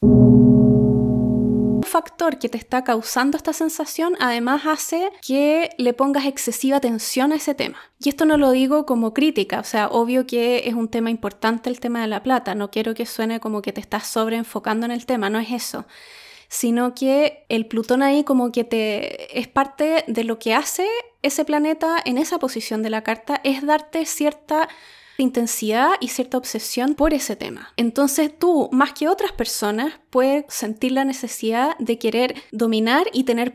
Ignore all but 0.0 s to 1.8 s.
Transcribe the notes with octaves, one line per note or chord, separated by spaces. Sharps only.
C#2 B2 G#3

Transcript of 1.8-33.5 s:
factor que te está causando esta sensación además hace que le pongas excesiva atención a ese tema. Y esto no lo digo como crítica, o sea, obvio que es un tema importante el tema de la plata, no quiero que suene como que te estás sobreenfocando en el tema, no es eso sino que el Plutón ahí como que te es parte de lo que hace ese planeta en esa posición de la carta, es darte cierta intensidad y cierta obsesión por ese tema. Entonces tú, más que otras personas, puedes sentir la necesidad de querer dominar y tener